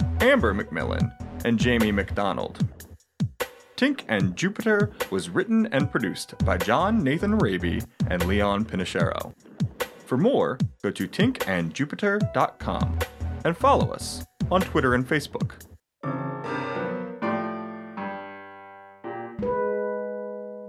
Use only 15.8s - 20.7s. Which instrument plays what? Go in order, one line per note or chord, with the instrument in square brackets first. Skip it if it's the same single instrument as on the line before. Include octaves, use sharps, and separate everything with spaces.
[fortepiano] G#1 [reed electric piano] C#3 E3 C4 [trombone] C#5 [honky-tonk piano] D6
[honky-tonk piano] G2 C3 D#3 [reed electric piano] A#4
[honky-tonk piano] F3 [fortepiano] F#3 B3
[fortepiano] A2 F3 G4 D5 C6
G2
A#2 G4
[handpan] G#3 B4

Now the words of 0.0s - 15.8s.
Amber McMillan, and Jamie McDonald. Tink and Jupiter was written and produced by John Nathan Raby and Leon Pinachero. For more, go to tinkandjupiter.com and follow us on Twitter and Facebook,